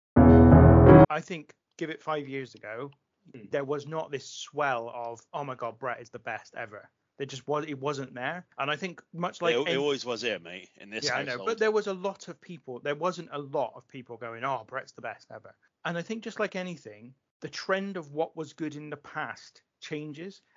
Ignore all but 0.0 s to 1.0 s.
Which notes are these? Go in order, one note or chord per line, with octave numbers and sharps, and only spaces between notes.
E1 E2 C#3 E3
E1 E2 C#3 E3
D#3 F#3 C#4 E4